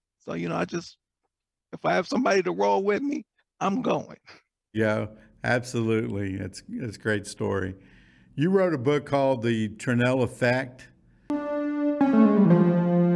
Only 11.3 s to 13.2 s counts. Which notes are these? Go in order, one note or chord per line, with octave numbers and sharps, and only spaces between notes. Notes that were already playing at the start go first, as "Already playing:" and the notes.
Already playing: D4
C#4
A3
G#3
G3
E3
F3